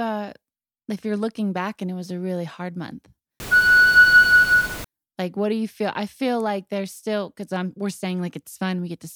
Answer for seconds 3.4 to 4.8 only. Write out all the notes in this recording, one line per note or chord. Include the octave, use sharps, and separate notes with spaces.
F#6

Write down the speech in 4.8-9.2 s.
Like, what do you feel? I feel like there's still because I'm we're saying like it's fun, we get to